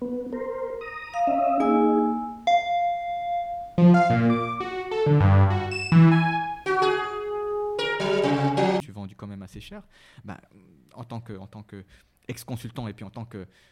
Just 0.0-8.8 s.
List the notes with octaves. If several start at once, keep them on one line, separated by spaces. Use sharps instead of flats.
B3
A#4 C5
A#5 D#6
F5
C#4 D#5 E5
A#3 D#4 G#4 G#5 E6
F5
F3
F5
A#2
D6
F#4
A4
D3
G2
F#4
E7
E3
G#5
F#4
G#4
A#4
F#3
C3
F3